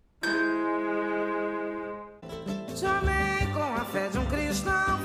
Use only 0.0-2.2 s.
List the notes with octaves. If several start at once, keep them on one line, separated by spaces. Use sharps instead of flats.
G#3 E4 C5 G6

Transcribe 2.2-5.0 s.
Te amei com a fé de um cristão,